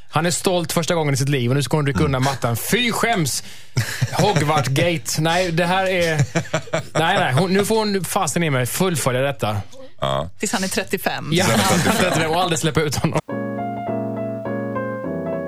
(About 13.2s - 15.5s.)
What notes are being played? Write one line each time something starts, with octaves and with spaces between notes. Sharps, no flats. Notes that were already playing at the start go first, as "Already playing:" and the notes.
A#2 G#3 C#4 C#5
F5
F5
A#2 G#3 C#4 E5
E5
A#2 G#3 C#4 C#5
C5
F2 E3 G3 A#3 C#5
E5
C#5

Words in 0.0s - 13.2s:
Han är stolt första gången i sitt liv och nu ska hon rycka undan mattan. Fy skäms! Hogwart-gate. Nej, det här är... Nej, nej. Hon, nu får hon fasen i mig fullfölja detta. Ja. Tills han är 35. Ja, och aldrig släppa ut honom.